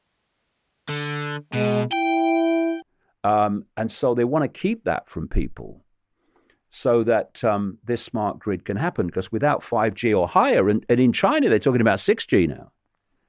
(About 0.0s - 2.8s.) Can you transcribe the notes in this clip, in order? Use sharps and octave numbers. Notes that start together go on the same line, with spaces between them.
D3
B2 G#3
E4 G5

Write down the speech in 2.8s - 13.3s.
Um, and so they want to keep that from people so that um, this smart grid can happen. Because without 5G or higher, and, and in China they're talking about 6G now,